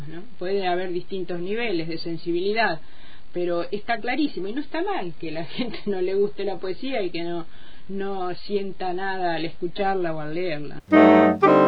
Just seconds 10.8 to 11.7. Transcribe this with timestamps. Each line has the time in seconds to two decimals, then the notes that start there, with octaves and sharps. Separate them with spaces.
10.90 G2 F#3 A3 D#4
11.43 D3 G3 C4 D#4 G4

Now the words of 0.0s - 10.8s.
¿no? Puede haber distintos niveles de sensibilidad, pero está clarísimo y no está mal que la gente no le guste la poesía y que no, no sienta nada al escucharla o al leerla.